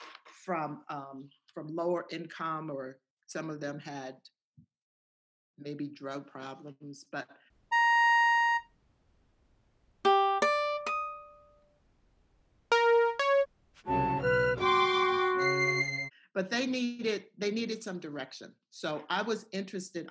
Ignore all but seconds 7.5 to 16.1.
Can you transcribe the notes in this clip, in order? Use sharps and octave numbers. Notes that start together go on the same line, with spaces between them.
A#5
G4
D5
D#6
A#4
C#5
C2 C#3 F#3 A5
B1 B4 F6
F#4 G5 C6 D6
C#3 C7